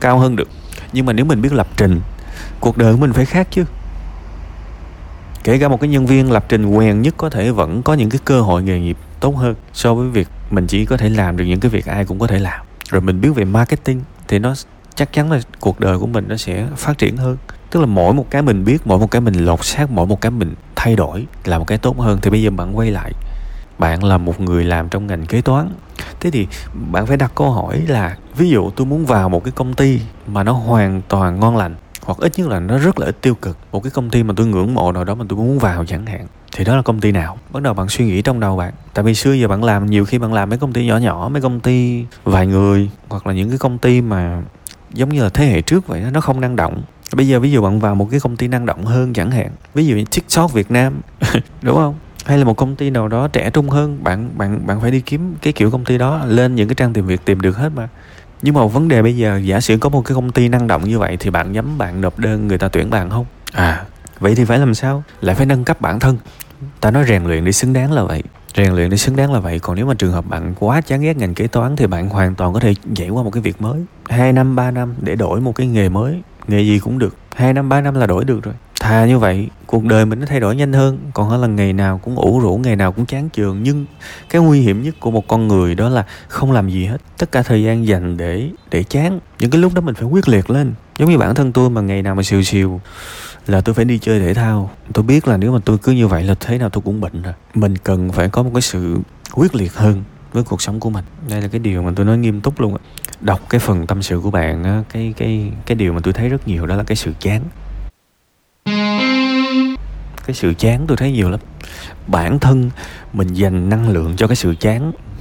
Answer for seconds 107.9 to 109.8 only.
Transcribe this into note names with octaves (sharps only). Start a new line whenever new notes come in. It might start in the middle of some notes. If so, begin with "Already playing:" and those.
G#3
C4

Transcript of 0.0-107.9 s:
cao hơn được. Nhưng mà nếu mình biết lập trình, cuộc đời của mình phải khác chứ kể cả một cái nhân viên lập trình quen nhất có thể vẫn có những cái cơ hội nghề nghiệp tốt hơn. So với việc mình chỉ có thể làm được những cái việc ai cũng có thể làm. Rồi mình biết về marketing thì nó chắc chắn là cuộc đời của mình nó sẽ phát triển hơn. Tức là mỗi một cái mình biết, mỗi một cái mình lột xác, mỗi một cái mình thay đổi là một cái tốt hơn. Thì bây giờ bạn quay lại, bạn là một người làm trong ngành kế toán. Thế thì bạn phải đặt câu hỏi là, ví dụ tôi muốn vào một cái công ty mà nó hoàn toàn ngon lành hoặc ít nhất là nó rất là ít tiêu cực. Một cái công ty mà tôi ngưỡng mộ nào đó mà tôi muốn vào chẳng hạn thì đó là công ty nào? Bắt đầu bạn suy nghĩ trong đầu bạn. Tại vì xưa giờ bạn làm nhiều khi bạn làm mấy công ty nhỏ nhỏ mấy công ty vài người hoặc là những cái công ty mà giống như là thế hệ trước vậy đó, nó không năng động. Bây giờ ví dụ bạn vào một cái công ty năng động hơn chẳng hạn ví dụ như tiktok việt nam đúng không? Hay là một công ty nào đó trẻ trung hơn bạn bạn bạn phải đi kiếm cái kiểu công ty đó lên những cái trang tìm việc tìm được hết mà nhưng mà vấn đề bây giờ giả sử có một cái công ty năng động như vậy thì bạn nhắm bạn nộp đơn người ta tuyển bạn không? À. Vậy thì phải làm sao? Lại phải nâng cấp bản thân. Ta nói rèn luyện để xứng đáng là vậy. Rèn luyện để xứng đáng là vậy. Còn nếu mà trường hợp bạn quá chán ghét ngành kế toán thì bạn hoàn toàn có thể nhảy qua một cái việc mới. Hai năm ba năm để đổi một cái nghề mới. Nghề gì cũng được. Hai năm ba năm là đổi được rồi thà như vậy, cuộc đời mình nó thay đổi nhanh hơn. Còn hơn là ngày nào cũng ủ rũ, ngày nào cũng chán trường nhưng cái nguy hiểm nhất của một con người đó là không làm gì hết. Tất cả thời gian dành để để chán. Những cái lúc đó mình phải quyết liệt lên. Giống như bản thân tôi mà ngày nào mà xìu xìu là tôi phải đi chơi thể thao. Tôi biết là nếu mà tôi cứ như vậy là thế nào tôi cũng bệnh rồi. Mình cần phải có một cái sự quyết liệt hơn với cuộc sống của mình. Đây là cái điều mà tôi nói nghiêm túc luôn đọc cái phần tâm sự của bạn á, cái cái cái điều mà tôi thấy rất nhiều đó là cái sự chán